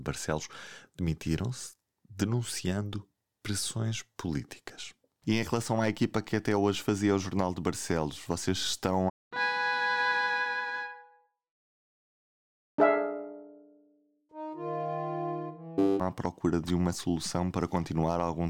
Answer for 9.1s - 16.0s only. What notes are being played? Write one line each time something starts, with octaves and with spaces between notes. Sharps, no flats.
B4 G#5
D4 G#4 E5 F5
D#4
D#3 F4
E3
G2